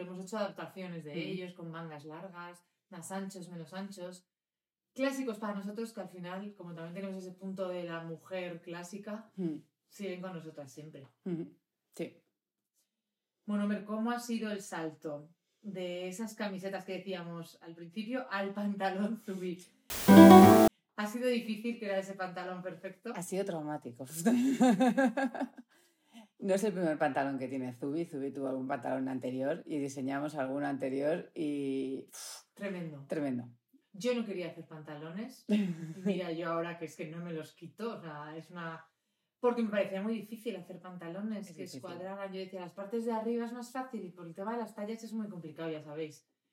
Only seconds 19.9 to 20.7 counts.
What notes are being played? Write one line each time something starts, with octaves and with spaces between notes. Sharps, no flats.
G3 B3 D4
E4
F#4
A2 G4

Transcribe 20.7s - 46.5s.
¿Ha sido difícil crear ese pantalón perfecto? Ha sido traumático. No es el primer pantalón que tiene Zubi. Zubi tuvo algún pantalón anterior y diseñamos alguno anterior y Tremendo. tremendo. Yo no quería hacer pantalones. Mira, yo ahora que es que no me los quito, o sea, es una... Porque me parecía muy difícil hacer pantalones Es que escuadraran. Yo decía, las partes de arriba es más fácil y por el tema de las tallas es muy complicado, ya sabéis.